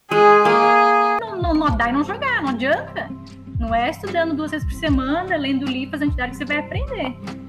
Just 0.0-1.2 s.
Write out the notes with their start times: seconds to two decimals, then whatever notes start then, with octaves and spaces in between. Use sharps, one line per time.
0.11 G#3 G#4
0.44 A#3 G#4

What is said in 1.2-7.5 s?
não, não nadar e não jogar, não adianta. Não é estudando duas vezes por semana, lendo livros, fazendo atividade que você vai aprender,